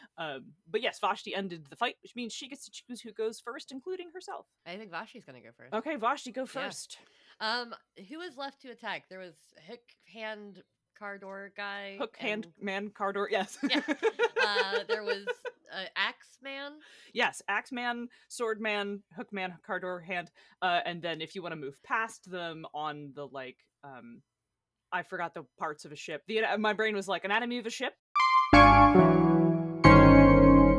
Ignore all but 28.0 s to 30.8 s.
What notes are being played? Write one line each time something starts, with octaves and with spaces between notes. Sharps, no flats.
C6 D6
G#1 D4 F5 G#5 C#6 D7
E3 F#3
G1 D#3 C#4 C5 C6 C#7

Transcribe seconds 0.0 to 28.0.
Um, but yes, Vashti ended the fight, which means she gets to choose who goes first, including herself. I think Vashi's gonna go first. Okay, Vashti, go first. Yeah. first. Um, who was left to attack? There was Hook Hand Cardor guy. Hook, hand, and, man, Cardor. Yes. Yeah. Uh, there was uh, Axe Man. yes, Axe Man, Sword Man, Hook Man, Cardor, hand. Uh, and then if you want to move past them on the like, um, I forgot the parts of a ship. The my brain was like anatomy of a ship.